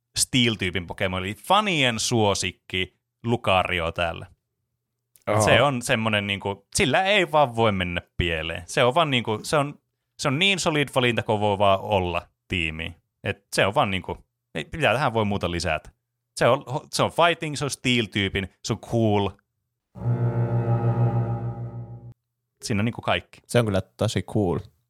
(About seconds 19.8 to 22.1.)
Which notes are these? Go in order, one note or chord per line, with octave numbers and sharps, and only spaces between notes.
B1 A#2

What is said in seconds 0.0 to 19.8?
Steel-tyypin Pokemon, eli fanien suosikki Lucario täällä. Se on semmoinen, niin kuin, sillä ei vaan voi mennä pieleen. Se on vaan niin kuin, se on, se on niin solid valinta kuin voi vaan olla tiimi. Et se on vaan niin kuin, ei, mitä tähän voi muuta lisätä. Se on, se on fighting, se on steel-tyypin, se on cool.